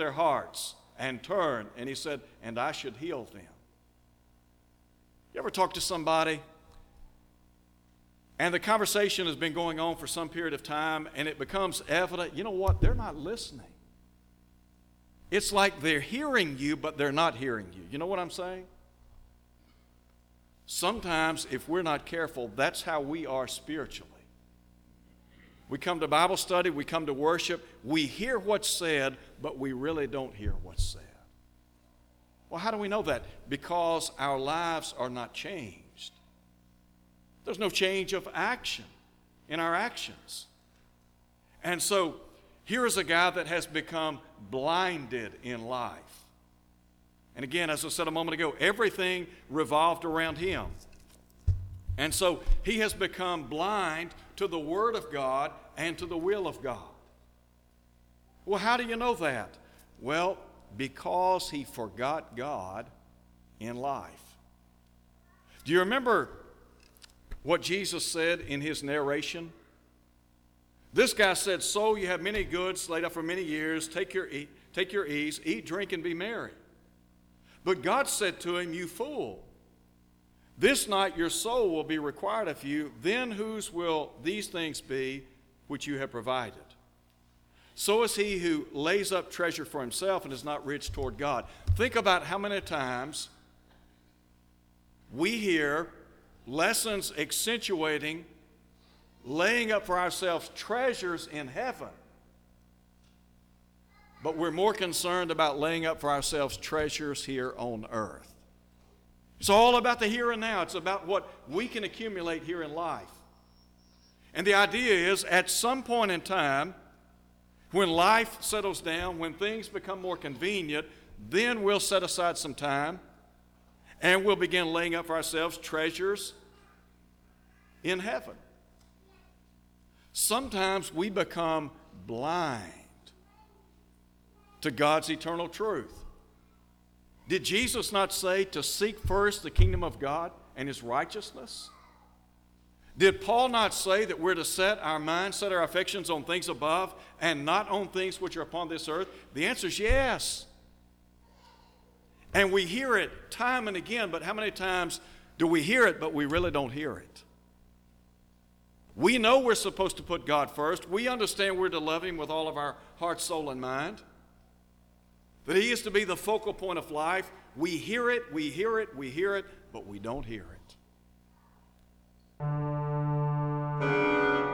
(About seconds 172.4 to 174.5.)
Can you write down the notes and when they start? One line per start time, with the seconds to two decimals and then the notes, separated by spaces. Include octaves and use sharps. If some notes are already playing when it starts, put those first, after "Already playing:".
Already playing: D3
173.78 C#3 F#3 B3 D4